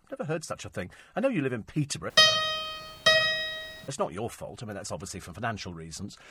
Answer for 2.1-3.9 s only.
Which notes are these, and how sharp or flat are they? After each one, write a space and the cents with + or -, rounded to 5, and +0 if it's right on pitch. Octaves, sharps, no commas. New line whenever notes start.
D#5 +15
D#5 +30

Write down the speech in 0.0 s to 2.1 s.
Never heard such a thing. I know you live in Peterborough.